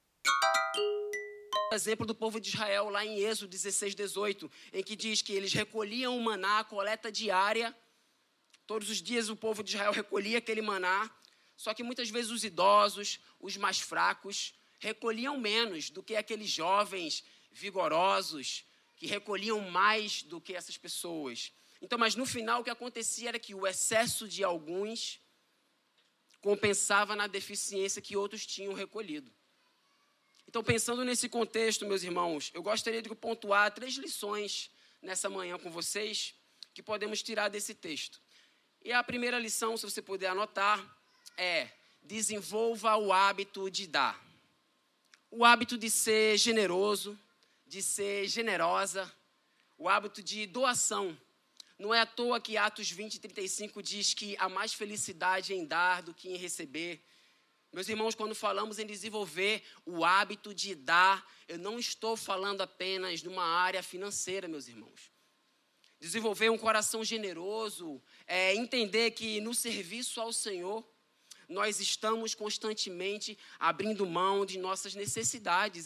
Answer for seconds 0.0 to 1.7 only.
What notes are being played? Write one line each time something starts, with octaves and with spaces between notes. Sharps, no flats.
C#6 D#6 F6 F#6 C#7 D7
E5 G5 B5 D#6 E6 G6
D#6 F6 B6 D7
G#4 F7 G7
B6
D#5 C6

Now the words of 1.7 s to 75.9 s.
exemplo do povo de Israel lá em Êxodo 16, 18, em que diz que eles recolhiam o maná, a coleta diária. Todos os dias o povo de Israel recolhia aquele maná, só que muitas vezes os idosos, os mais fracos, recolhiam menos do que aqueles jovens vigorosos que recolhiam mais do que essas pessoas. Então, mas no final o que acontecia era que o excesso de alguns compensava na deficiência que outros tinham recolhido. Então, pensando nesse contexto, meus irmãos, eu gostaria de pontuar três lições nessa manhã com vocês que podemos tirar desse texto. E a primeira lição, se você puder anotar, é: desenvolva o hábito de dar. O hábito de ser generoso, de ser generosa, o hábito de doação. Não é à toa que Atos 20, 35 diz que há mais felicidade em dar do que em receber. Meus irmãos, quando falamos em desenvolver o hábito de dar, eu não estou falando apenas numa área financeira, meus irmãos. Desenvolver um coração generoso, é entender que no serviço ao Senhor, nós estamos constantemente abrindo mão de nossas necessidades